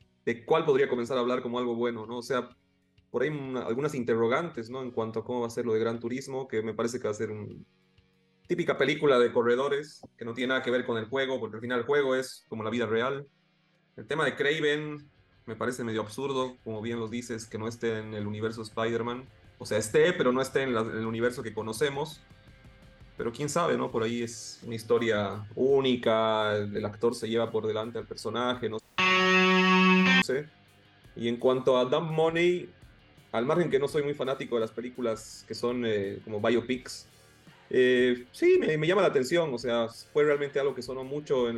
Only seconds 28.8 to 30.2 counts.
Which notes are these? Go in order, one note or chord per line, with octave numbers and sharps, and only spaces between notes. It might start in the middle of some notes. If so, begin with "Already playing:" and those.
F#3
C4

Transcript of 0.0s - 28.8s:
de cuál podría comenzar a hablar como algo bueno, ¿no? O sea, por ahí algunas interrogantes, ¿no? En cuanto a cómo va a ser lo de Gran Turismo, que me parece que va a ser una típica película de corredores, que no tiene nada que ver con el juego, porque al final el juego es como la vida real. El tema de Craven me parece medio absurdo, como bien lo dices, que no esté en el universo Spider-Man. O sea, esté, pero no esté en, el universo que conocemos. Pero quién sabe, ¿no? Por ahí es una historia única, el actor se lleva por delante al personaje, no